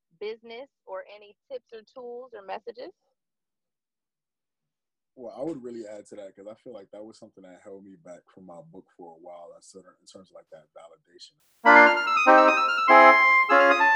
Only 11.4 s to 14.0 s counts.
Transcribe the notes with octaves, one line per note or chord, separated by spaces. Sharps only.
A#3 D4 F4 B5
C6
F6
F6
E6
D#6
C4 D#4 G4
E6
D#6
E6
F6
E6
C4 E4 G#4 C6
C#4 F4 G#4 E6
F6
D#6
A5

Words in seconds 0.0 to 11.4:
business or any tips or tools or messages? Well, I would really add to that because I feel like that was something that held me back from my book for a while in terms of like that validation.